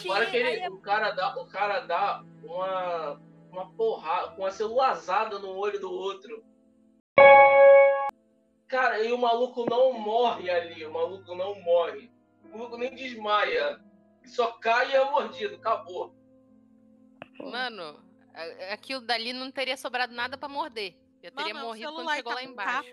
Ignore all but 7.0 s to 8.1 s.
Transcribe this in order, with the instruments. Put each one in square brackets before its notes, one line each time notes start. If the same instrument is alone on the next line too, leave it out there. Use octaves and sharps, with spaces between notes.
[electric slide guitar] C#5 G#5